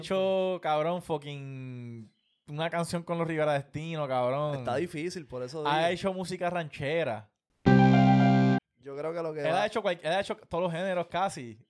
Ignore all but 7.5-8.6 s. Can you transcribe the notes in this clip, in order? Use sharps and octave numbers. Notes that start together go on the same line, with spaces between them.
C3 G3 C4 G4
G5
F5
G5
F5